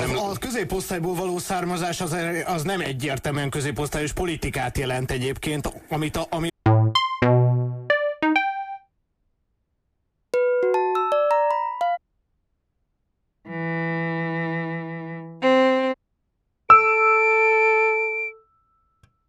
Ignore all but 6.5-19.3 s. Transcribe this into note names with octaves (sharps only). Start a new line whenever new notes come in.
A2
C6
B2
D5
D#4
G5
B4
F#4
A5
E6
D5
A#5
B5
F5
E3
C4
A4 E6 D7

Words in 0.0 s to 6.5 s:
Nem. A középosztályból való származás az, az nem egyértelműen középosztályos politikát jelent egyébként, amit a, ami